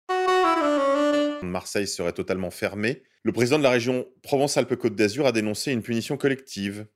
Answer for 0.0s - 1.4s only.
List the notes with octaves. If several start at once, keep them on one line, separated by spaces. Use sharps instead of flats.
F#4
F#4
E4
E4
D4
C#4
D4
D4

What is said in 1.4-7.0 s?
de Marseille seraient totalement fermés, le président de la région Provence-Alpes-Côte d'Azur a dénoncé une punition collective.